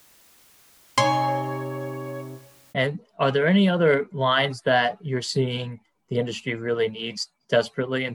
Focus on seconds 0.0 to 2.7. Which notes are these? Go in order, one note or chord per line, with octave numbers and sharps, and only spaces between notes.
C3 D#4 C#5 G#5 C6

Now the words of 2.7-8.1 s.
And are there any other lines that you're seeing the industry really needs desperately in